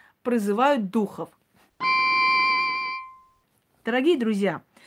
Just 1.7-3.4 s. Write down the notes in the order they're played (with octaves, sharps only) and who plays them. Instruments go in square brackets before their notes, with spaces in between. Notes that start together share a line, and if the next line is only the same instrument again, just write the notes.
[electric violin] C6 D7